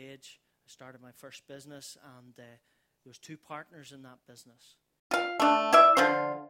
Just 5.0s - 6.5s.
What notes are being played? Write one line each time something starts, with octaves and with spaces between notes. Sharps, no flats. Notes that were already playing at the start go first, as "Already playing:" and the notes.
F4 F5
A3 D4
E4 D5 E5
D3 F3 F4 C5